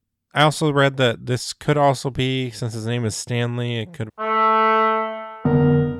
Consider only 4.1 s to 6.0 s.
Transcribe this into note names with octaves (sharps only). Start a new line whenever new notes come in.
A3
F1 D3 B3 A#4